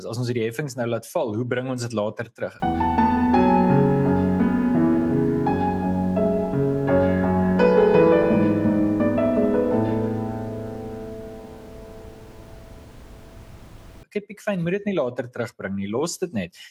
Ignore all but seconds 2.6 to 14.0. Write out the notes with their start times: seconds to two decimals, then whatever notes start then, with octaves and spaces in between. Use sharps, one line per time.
2.62 E2 F#5
2.80 A5
2.98 B3 A5
3.33 F#3 G#5
3.69 C#3
4.05 F#2
4.40 B3
4.75 E3
5.10 C#3
5.46 F#2 G#5
5.82 F#2
6.16 G#3 E5
6.53 C#3
6.87 F#2 C#5
7.23 F#2
7.58 A3 B4
7.77 G#4
7.94 E3 B4
8.12 D5
8.30 G#2
8.64 G#2
9.00 B3 D5
9.18 E5
9.36 G#3 D5
9.54 B4
9.71 A2 A4